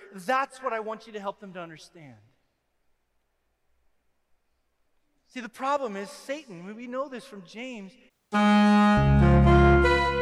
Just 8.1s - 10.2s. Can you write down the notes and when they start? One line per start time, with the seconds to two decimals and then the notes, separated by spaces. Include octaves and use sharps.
8.33 G#3
8.97 C#2
9.19 F3
9.44 F4
9.83 B4